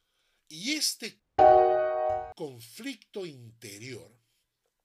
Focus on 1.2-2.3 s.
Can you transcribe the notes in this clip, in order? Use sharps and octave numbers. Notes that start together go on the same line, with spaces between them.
F#4 A#4 D#5 F#5 G5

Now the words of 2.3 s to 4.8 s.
conflicto interior